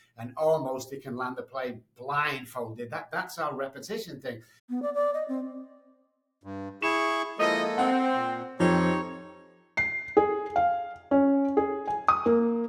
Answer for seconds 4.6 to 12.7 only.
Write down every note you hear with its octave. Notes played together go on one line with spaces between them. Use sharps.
B3
D5
D5
D#5
C4
G2
E4 G#4 C#6 E7
F3 G#3 A#3 E4 A4 D#5
C4 F#5
A#2
F2 C4 D#4 G4 C#5
C7
G#4
F5
C#4
G#4
G#5
D#6
A#3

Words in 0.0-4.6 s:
and almost he can land the plane blindfolded. That, that's our repetition thing.